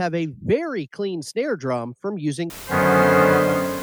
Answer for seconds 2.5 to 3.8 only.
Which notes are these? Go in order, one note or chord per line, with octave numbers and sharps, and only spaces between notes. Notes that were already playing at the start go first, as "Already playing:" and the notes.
F#2 D3 D#3 B3 C#4 C5